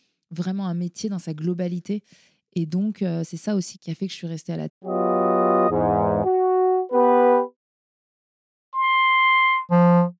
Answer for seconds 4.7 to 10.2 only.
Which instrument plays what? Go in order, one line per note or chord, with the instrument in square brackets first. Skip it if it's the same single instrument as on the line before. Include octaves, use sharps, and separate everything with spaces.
[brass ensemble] F#3 B3 F4 G4 D#5
E2 G#2
F#4
B3 G4 B4
[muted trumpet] C6
[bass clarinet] F3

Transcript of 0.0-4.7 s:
vraiment un métier dans sa globalité. Et donc, euh, c'est ça aussi qui a fait que je suis restée à la